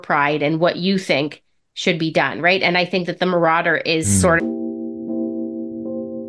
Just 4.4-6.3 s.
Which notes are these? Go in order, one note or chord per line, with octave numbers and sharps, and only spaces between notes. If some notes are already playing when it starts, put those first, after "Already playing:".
Already playing: A#3 E4 G4 C5
A#3 E4 G4 C5
A#3 E4 G4 C5